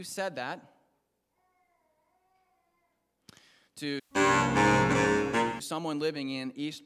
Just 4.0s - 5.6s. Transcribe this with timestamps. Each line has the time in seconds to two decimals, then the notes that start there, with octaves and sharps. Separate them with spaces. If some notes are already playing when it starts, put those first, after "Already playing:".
4.16 C2 G2 C3 F3 A#3 C#4
4.55 G#2
4.90 G2
4.94 G#2
5.34 A#2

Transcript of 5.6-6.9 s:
someone living in East